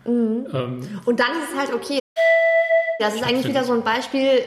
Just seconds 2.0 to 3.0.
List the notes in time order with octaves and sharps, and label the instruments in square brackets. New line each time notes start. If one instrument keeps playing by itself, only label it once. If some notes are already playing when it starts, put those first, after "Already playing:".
[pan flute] E5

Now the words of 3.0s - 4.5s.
Das ist eigentlich wieder so ein Beispiel